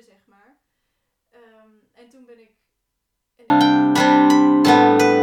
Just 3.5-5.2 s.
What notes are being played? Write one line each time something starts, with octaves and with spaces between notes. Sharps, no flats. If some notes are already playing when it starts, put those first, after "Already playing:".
Already playing: C3 G3 D4 F5
G5
C3 G3 D4 B5
B5
A2 G3 B3 A5
B4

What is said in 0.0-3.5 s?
zeg maar. Ehm, en toen ben ik... En